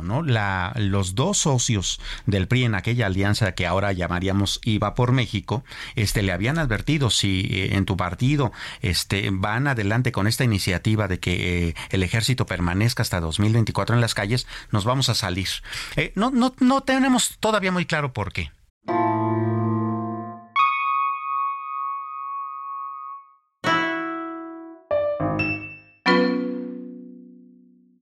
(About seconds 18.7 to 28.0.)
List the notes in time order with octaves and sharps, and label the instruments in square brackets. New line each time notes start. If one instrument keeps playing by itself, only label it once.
[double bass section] A2 [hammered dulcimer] F3 [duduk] A#3 [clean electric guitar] E4 F4
[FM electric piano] C#6 D#6
[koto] E4 F#4
[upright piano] D5
G#1
E7
[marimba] F#3 B3 C#4 F4 B4